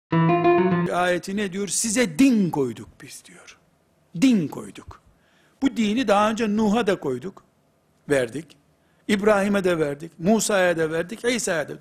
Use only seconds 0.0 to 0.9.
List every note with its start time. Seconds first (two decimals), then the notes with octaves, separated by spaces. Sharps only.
0.12 E3
0.29 F4
0.44 F4
0.58 F#3
0.71 F3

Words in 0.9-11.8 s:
ayeti ne diyor? Size din koyduk biz diyor. Din koyduk. Bu dini daha önce Nuh'a da koyduk, verdik. İbrahim'e de verdik, Musa'ya da verdik, İsa'ya da.